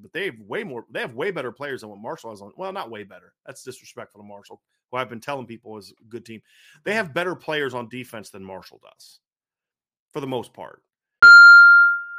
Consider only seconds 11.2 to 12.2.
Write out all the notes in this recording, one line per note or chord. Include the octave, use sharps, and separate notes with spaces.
F6